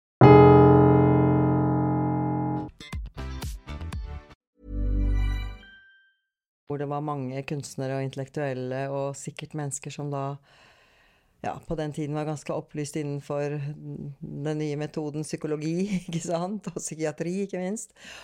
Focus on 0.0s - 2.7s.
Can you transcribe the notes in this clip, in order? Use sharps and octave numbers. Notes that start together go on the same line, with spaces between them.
F1 G#4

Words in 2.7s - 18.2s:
Hvor det var mange kunstnere og intellektuelle og sikkert mennesker som da ja, på den tiden var ganske opplyst innenfor den nye metoden psykologi, ikke sant, og psykiatri, ikke minst.